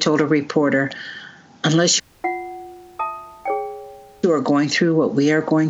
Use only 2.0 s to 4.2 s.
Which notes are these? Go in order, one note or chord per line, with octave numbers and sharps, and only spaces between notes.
F4 F#5
E5 A5 D#6
G#4 C#5 G5